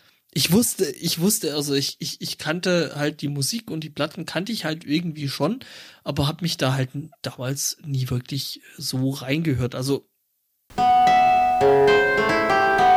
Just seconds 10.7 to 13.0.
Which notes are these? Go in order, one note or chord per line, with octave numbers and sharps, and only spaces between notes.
B3
E5
C#3
C5
A3
E4
G4
B3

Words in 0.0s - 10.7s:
ich wusste, ich wusste, also ich, ich, ich kannte halt die Musik und die Platten kannte ich halt irgendwie schon, aber habe mich da halt damals nie wirklich so reingehört. Also